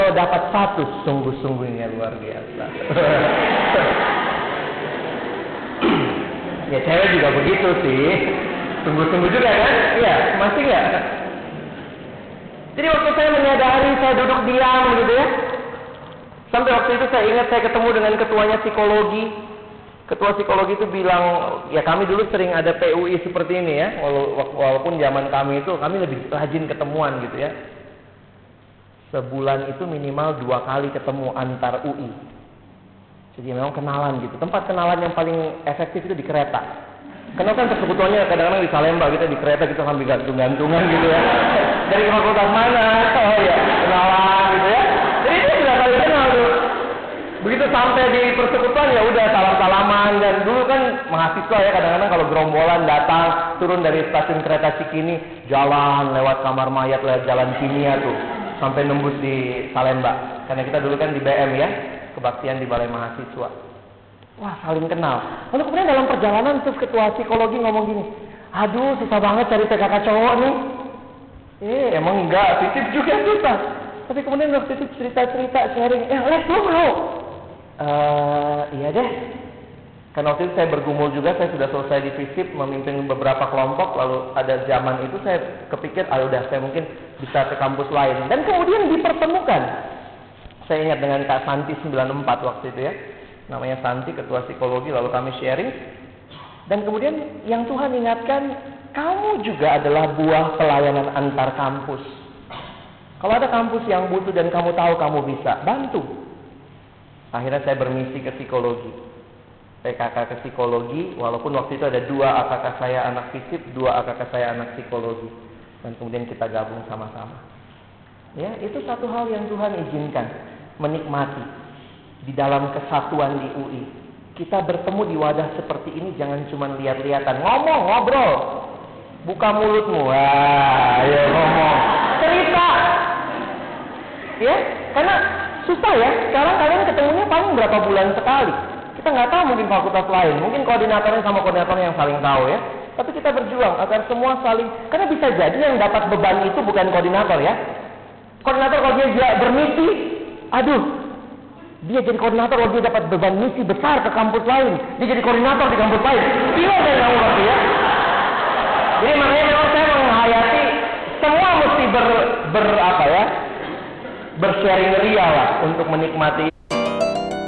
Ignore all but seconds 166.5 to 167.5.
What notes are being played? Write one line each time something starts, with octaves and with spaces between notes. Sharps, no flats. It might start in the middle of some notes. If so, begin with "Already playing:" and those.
G2 E3 G3 A#3 D5
D#5
E5
F5
F#5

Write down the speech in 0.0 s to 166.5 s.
kalau dapat satu, sungguh-sungguhnya luar biasa. ya cewek juga begitu sih. Sungguh-sungguh juga kan? Iya, masih nggak? Jadi waktu saya menyadari saya duduk diam gitu ya. Sampai waktu itu saya ingat saya ketemu dengan ketuanya psikologi. Ketua psikologi itu bilang, ya kami dulu sering ada PUI seperti ini ya, walaupun zaman kami itu kami lebih rajin ketemuan gitu ya. Sebulan itu minimal dua kali ketemu antar UI. Jadi memang kenalan gitu. Tempat kenalan yang paling efektif itu di kereta. Karena kan persekutuannya kadang-kadang di Salemba kita di kereta kita sambil gantung-gantungan gitu ya. Dari fakultas mana? Oh ya, kenalan gitu ya. Jadi itu sudah kali kenal tuh. Begitu sampai di persekutuan ya udah salam-salaman dan dulu kan mahasiswa ya kadang-kadang kalau gerombolan datang turun dari stasiun kereta Cikini jalan lewat kamar mayat lewat jalan kimia tuh sampai nembus di Salemba. Karena kita dulu kan di BM ya, kebaktian di Balai Mahasiswa. Wah, saling kenal. Lalu kemudian dalam perjalanan tuh ketua psikologi ngomong gini, aduh susah banget cari PKK cowok nih. Eh, emang enggak, titip juga susah. Tapi kemudian waktu itu cerita-cerita sharing, eh lo mau? Uh, iya deh. Karena waktu itu saya bergumul juga, saya sudah selesai di FISIP, memimpin beberapa kelompok, lalu ada zaman itu saya kepikir, ah udah saya mungkin bisa ke kampus lain. Dan kemudian dipertemukan. Saya ingat dengan Kak Santi 94 waktu itu ya namanya Santi, ketua psikologi, lalu kami sharing. Dan kemudian yang Tuhan ingatkan, kamu juga adalah buah pelayanan antar kampus. Kalau ada kampus yang butuh dan kamu tahu kamu bisa, bantu. Akhirnya saya bermisi ke psikologi. PKK ke psikologi, walaupun waktu itu ada dua AKK saya anak fisip, dua AKK saya anak psikologi. Dan kemudian kita gabung sama-sama. Ya, itu satu hal yang Tuhan izinkan. Menikmati di dalam kesatuan di UI. Kita bertemu di wadah seperti ini jangan cuma lihat-lihatan, ngomong, ngobrol. Buka mulutmu. Wah, ayo ngomong. Cerita. Ya, karena susah ya. Sekarang kalian ketemunya paling berapa bulan sekali. Kita nggak tahu mungkin fakultas lain, mungkin koordinatornya sama koordinatornya yang saling tahu ya. Tapi kita berjuang agar semua saling, karena bisa jadi yang dapat beban itu bukan koordinator ya. Koordinator kalau dia bermisi, aduh dia jadi koordinator kalau dia dapat beban misi besar ke kampus lain. Dia jadi koordinator di kampus lain. Bingung saya kamu ngerti ya? Jadi makanya memang saya menghayati semua mesti ber, ber apa ya? Bersharing ria lah untuk menikmati